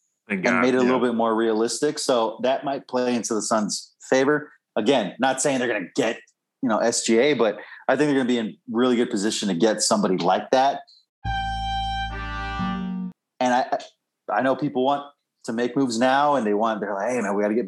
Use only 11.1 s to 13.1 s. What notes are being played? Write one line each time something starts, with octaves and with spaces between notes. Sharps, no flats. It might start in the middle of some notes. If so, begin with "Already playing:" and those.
A1 G5
G3 D4 G4
F#3 A#3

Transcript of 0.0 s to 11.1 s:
and God, made it a little bit more realistic. So that might play into the Suns' favor. Again, not saying they're going to get you know SGA, but I think they're going to be in really good position to get somebody like that.